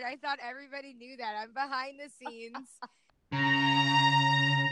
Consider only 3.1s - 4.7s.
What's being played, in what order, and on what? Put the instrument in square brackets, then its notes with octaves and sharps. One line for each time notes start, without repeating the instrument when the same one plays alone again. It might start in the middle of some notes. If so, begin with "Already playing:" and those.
[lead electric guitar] C#3 [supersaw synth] A#5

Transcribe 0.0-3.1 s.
I thought everybody knew that. I'm behind the scenes.